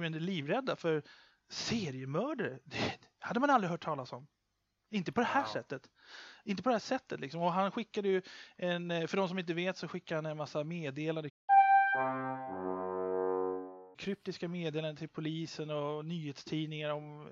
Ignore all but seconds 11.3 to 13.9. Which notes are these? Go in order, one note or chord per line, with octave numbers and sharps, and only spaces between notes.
G5
C3
F#2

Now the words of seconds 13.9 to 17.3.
kryptiska meddelanden till polisen och nyhetstidningar om,